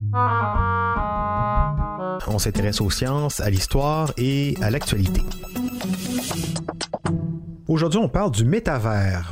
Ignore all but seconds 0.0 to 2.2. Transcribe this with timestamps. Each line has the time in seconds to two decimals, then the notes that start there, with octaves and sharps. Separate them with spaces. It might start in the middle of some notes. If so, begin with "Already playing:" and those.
Already playing: G#2
0.14 B3
0.27 A#3
0.40 G#3
0.54 F#2 A#3
0.96 F2 G#3
1.16 F#2
1.37 A#2
1.56 D3
1.76 D#3 G#3
1.97 F#3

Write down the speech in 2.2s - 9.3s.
On s'intéresse aux sciences, à l'histoire et à l'actualité. Aujourd'hui, on parle du métavers.